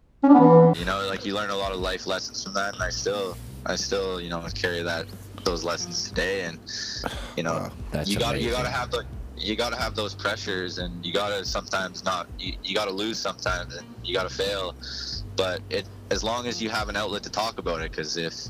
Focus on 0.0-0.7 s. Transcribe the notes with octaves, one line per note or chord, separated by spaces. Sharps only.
C#4
D4
B3
E3